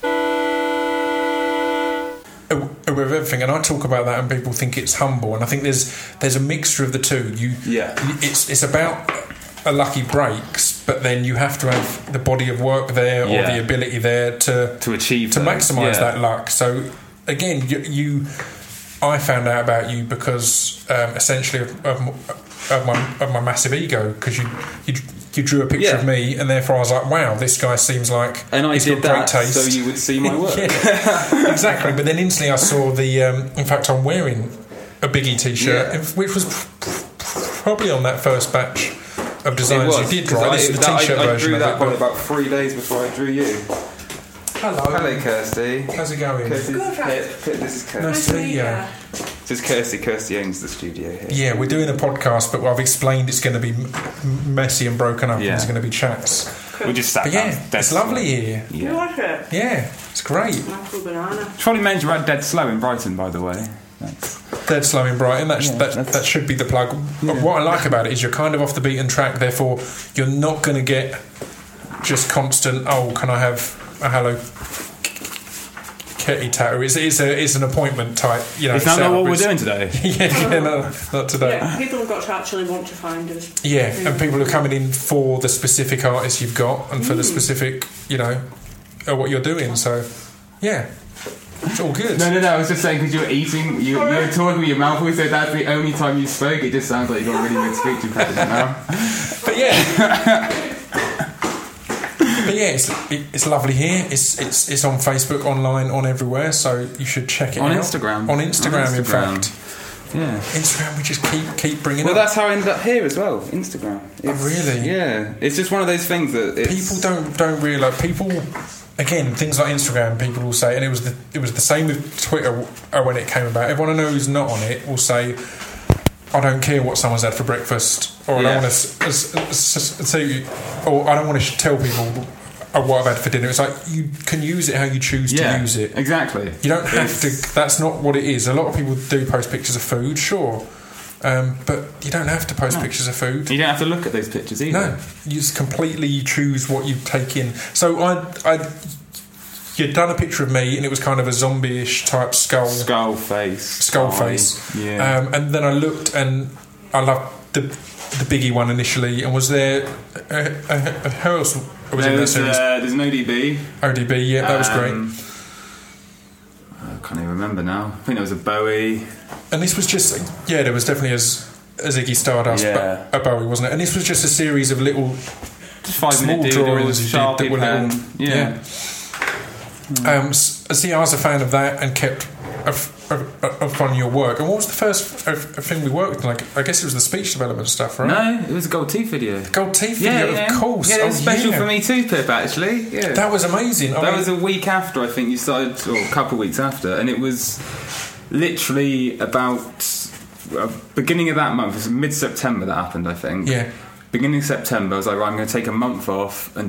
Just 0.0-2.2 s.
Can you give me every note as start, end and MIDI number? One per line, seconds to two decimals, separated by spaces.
0.04 2.21 62
0.04 2.21 64
0.04 2.21 71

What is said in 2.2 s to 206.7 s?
with everything, and I talk about that, and people think it's humble, and I think there's there's a mixture of the two. You Yeah. it's it's about a lucky breaks, but then you have to have the body of work there or Yeah. the ability there to to achieve to maximise yeah. that luck. So again, you, you I found out about you because um, essentially of, of, of my of my massive ego because you, you you drew a picture Yeah. of me and therefore I was like, wow, this guy seems like And I he's did got that great taste. so you would see my work. Yeah, exactly. But then instantly I saw the. Um, in fact, I'm wearing a Biggie T-shirt, Yeah. which was pr- pr- probably on that first batch of It designs was, you did 'cause draw. I, This is the that- T-shirt I, I version drew of that it. probably but- about three days before I drew you. Hello. Hello, Kirsty. How's it going? Kirsty, Good, Kir- Kir- this is Kirsty. Nice to meet you. This is Kirsty. Kirsty owns the studio here. Yeah, we're doing a podcast, but I've explained it's going to be m- m- messy and broken up, and there's going to be chats. We just sat But down. yeah, dead it's lovely slow. here. You Yeah. like it? Yeah, it's great. Apple banana. Probably meant you're at dead slow in Brighton, by the way. That's, Dead slow in Brighton. That, sh- Yeah, that, that should be the plug. But What I like about it is you're kind of off the beaten track. Therefore, you're not going to get just constant. Oh, can I have a hello kitty tattoo? It's, it's a it's an appointment type. You know, is that setup. not what we're doing today? yeah, yeah, no, not today. Yeah, people have got to actually want to find us. Yeah, and people are coming in for the specific artist you've got and for the specific, you know, uh, what you're doing. So, yeah, it's all good. No, no, no. I was just saying because you were eating, you, you were talking with your mouth. We said that's the only time you spoke. It just sounds like you got a really good speech impediment now. But yeah. But yeah, it's, it, it's lovely here. It's it's it's on Facebook, online, on everywhere. So you should check it On out. Instagram. On Instagram, On in fact. Yeah. Instagram, we just keep keep bringing Well, up. that's how I ended up here as well. Instagram. Oh, it's- really? Yeah. It's just one of those things that people don't don't realise people again things like Instagram people will say and it was the it was the same with Twitter uh, when it came about. Everyone I know who's not on it will say I don't care what someone's had for breakfast or I don't want to say or I don't want to tell people uh, what I've had for dinner. It's like you can use it how you choose to use it. Exactly. you don't have It's- to that's not what it is. A lot of people do post pictures of food sure Um, but you don't have to post No. pictures of food. You don't have to look at those pictures either. No, you just completely choose what you take in. So I, I, you'd done a picture of me, and it was kind of a zombie-ish type skull, Skull face. skull eye, face. Yeah. Um, and then I looked, and I loved the the biggie one initially. And was there uh, uh, uh, who else was in that there's, series? uh, there's an ODB. ODB, yeah, that was great. Um, I can't even remember now. I think there was a Bowie. And this was just yeah, there was definitely as a Ziggy Stardust, Yeah. but a Bowie, wasn't it? And this was just a series of little Just five Small minute drawings you did that were little- yeah. Um, s- see, I was a fan of that and kept a, f- a, a- a fun of your work. And what was the first thing we worked on? Like, I guess it was the speech development stuff, right? No, it was a gold teeth video. Gold teeth Yeah, video, yeah. of course. Yeah, it was Oh, special yeah. for me too, Pip. Actually, yeah. That was amazing. I That mean, was a week after I think you started, or a couple of weeks after, and it was literally about uh, beginning of that month. It was mid September that happened, I think. yeah, Beginning of September, I was like, right, I'm going to take a month off and